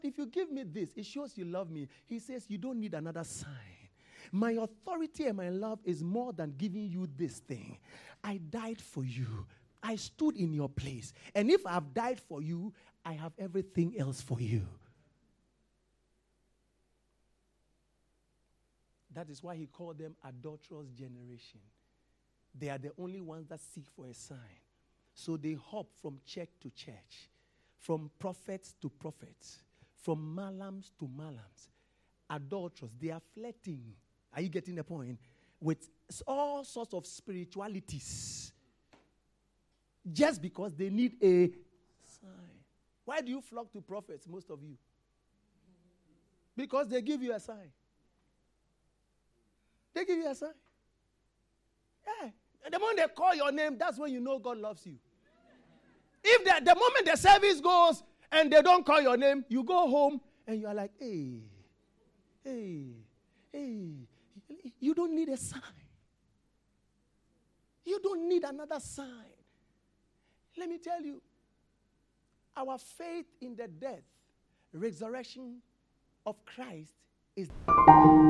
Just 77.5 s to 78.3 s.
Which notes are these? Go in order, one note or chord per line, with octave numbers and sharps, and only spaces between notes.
D6
C6
D#3 G5 A#5
D#3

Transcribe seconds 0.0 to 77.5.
if you give me this, it shows you love me. He says, You don't need another sign. My authority and my love is more than giving you this thing. I died for you. I stood in your place. And if I've died for you, I have everything else for you. That is why he called them adulterous generation. They are the only ones that seek for a sign. So they hop from church to church, from prophets to prophets, from malams to malams. Adulterous, they are flirting. Are you getting the point? With all sorts of spiritualities. Just because they need a sign. Why do you flock to prophets, most of you? Because they give you a sign. They give you a sign. Yeah. The moment they call your name, that's when you know God loves you. If the, the moment the service goes and they don't call your name, you go home and you are like, hey, hey, hey, you don't need a sign. You don't need another sign. Let me tell you, our faith in the death, resurrection of Christ is